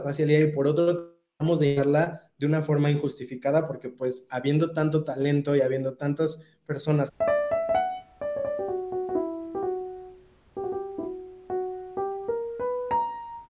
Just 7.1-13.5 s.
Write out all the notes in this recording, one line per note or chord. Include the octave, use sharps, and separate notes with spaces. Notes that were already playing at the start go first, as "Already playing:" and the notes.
E5
D5
E5
E5
F#5
D5
C#5
D5
G4
F#4
F#4
F#4
E4
G4
F#4
G4
F#4
G4
E4
F#4
F#4
G4
A#4
B4
A#5